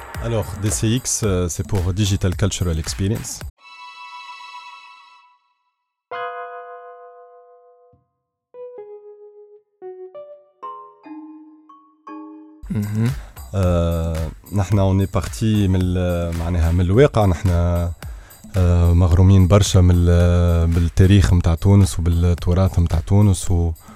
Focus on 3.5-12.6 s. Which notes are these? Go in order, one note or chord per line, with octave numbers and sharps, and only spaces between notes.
B5 C#6 E6
B4 F5 C6 D#6 F#6 G#6
B4
G#4
F#4
D5
G#4 B4 E5 A#5 C6
D4 D#4 E5 F#5 A5
C#6
D#4 G#4 D5 A5 C#6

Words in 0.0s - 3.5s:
Alors, DCX, euh, c'est pour Digital Cultural Experience.